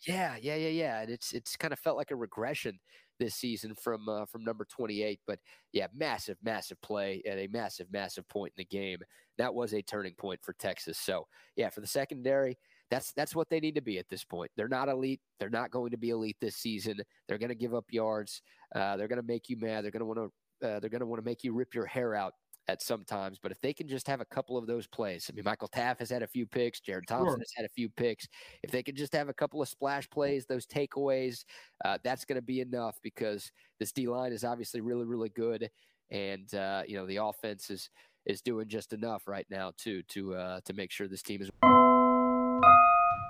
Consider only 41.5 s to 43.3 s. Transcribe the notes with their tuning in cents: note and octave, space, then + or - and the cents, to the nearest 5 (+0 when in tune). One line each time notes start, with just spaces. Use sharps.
B3 +20 E5 +0 C6 -30
F5 +0 D#6 +0